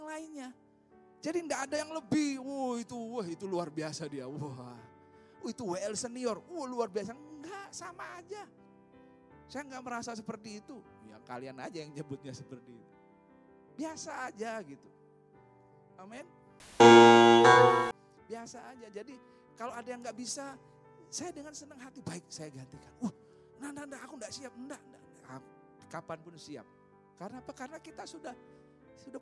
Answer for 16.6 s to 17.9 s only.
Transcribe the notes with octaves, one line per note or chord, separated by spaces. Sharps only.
A#2
B2